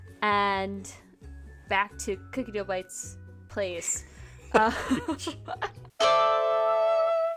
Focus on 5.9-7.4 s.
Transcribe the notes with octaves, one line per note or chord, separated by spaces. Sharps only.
A4 C5 D5 E5